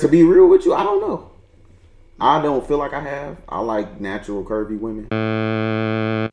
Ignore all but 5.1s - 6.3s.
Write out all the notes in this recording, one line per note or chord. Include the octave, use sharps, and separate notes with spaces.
A2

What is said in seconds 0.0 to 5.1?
To be real with you, I don't know. I don't feel like I have. I like natural curvy women.